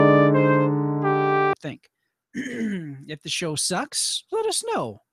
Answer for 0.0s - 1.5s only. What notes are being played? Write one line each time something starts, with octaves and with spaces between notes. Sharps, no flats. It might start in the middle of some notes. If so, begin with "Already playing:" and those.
Already playing: D3 G#3 D#4 D5
C5
G4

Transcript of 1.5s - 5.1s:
think. if the show sucks, let us know.